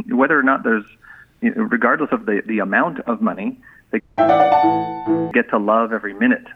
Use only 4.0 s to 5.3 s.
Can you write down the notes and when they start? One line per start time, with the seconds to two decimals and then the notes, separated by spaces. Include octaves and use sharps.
4.18 A2 E3 E5 G5
4.29 D5 F#5
4.40 D5 F#5
4.52 F#5 A5
4.62 A2 E3
5.06 A2 E3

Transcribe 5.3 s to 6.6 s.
get to love every minute